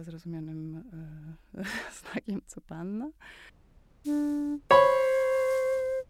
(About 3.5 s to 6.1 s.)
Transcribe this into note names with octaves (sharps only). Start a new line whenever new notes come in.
D4
C5 C#5 B5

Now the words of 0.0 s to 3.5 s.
zrozumianym e, znakiem co panna.